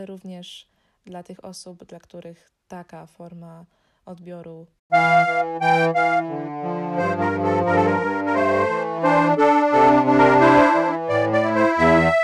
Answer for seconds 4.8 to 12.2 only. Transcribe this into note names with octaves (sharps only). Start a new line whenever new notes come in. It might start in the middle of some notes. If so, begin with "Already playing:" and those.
E3 F5
E3
E3 G5
E3 F5
D3
F3
G2 C5
A#4
F3
A4
G2 A#4
A4
A#4
G2
A#4
A3 C5
E3
D4 C5
D4 A4
C3 A4
D4
A#4
E4 C5
E3
A2 D5
D5
E4
C5
E2 E5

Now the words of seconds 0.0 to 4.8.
również dla tych osób, dla których taka forma odbioru